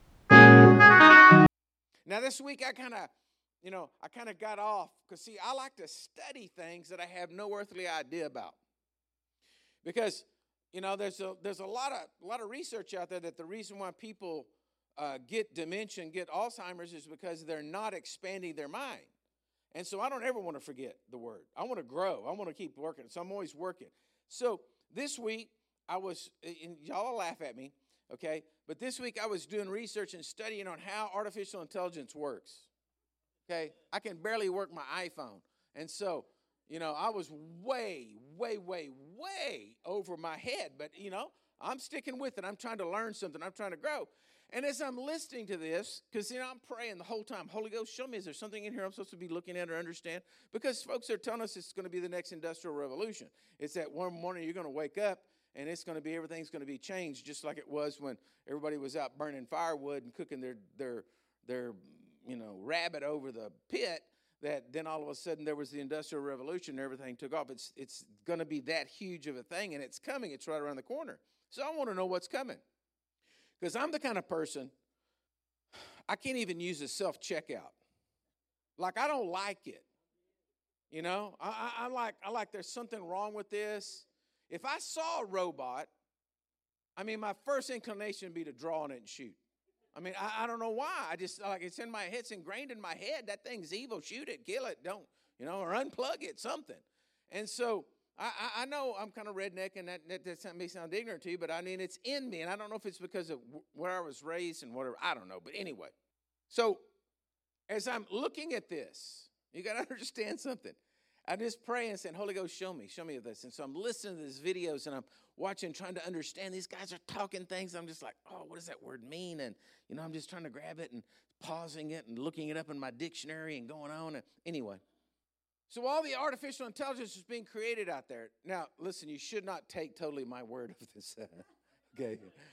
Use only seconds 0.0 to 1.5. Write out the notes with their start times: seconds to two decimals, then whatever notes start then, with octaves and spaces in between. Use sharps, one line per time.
0.31 A#2 G#3 C#4 F#4 G#4
0.80 G#4
0.90 F#4
1.00 D#4
1.10 F#4
1.31 D#3 F#3